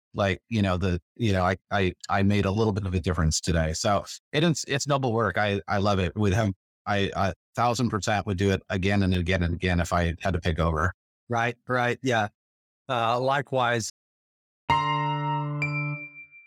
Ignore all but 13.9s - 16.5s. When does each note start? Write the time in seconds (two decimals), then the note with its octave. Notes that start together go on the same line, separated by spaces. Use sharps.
14.70 D3 A#5 C6 C7
15.62 D7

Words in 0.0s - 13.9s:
like you know the you know I I I made a little bit of a difference today. So it's it's noble work. I I love it. With him, I a thousand percent would do it again and again and again if I had to pick over. Right, right, yeah. Uh, likewise,